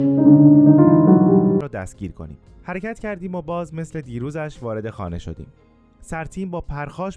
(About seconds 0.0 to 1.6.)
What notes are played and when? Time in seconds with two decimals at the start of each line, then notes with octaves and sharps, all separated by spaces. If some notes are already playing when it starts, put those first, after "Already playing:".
Already playing: C#3 C#4
0.17 D#4
0.25 D3 D4
0.54 D4
0.66 D#3 D#4
0.78 F4
0.87 E3 E4
1.07 F#3 F#4
1.28 G3 G4